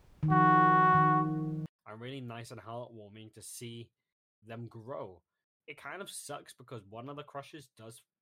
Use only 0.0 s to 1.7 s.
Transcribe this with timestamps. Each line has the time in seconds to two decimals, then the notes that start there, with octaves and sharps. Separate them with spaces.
0.23 D#3
0.30 F3 F#4
0.95 D#3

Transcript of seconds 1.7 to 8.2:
and really nice and heartwarming to see them grow. It kind of sucks because one of the crushes does